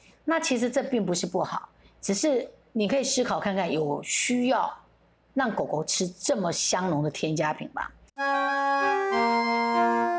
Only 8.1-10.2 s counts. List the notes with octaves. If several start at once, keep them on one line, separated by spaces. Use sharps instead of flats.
C#4 G#5
G5
C#4 G#5
G4
A#3 C6
A#3
F4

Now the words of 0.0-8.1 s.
那其实这并不是不好，只是你可以思考看看，有需要让狗狗吃这么香浓的添加品吗？